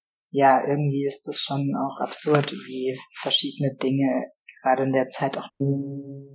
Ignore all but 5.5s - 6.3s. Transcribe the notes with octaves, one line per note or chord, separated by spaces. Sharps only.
C#3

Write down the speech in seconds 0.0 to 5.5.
ja, irgendwie ist es schon auch absurd, wie verschiedene Dinge gerade in der Zeit auch